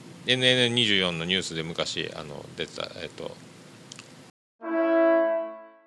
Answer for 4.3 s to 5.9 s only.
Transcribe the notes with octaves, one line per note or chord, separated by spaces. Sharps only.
A3 C#4 E4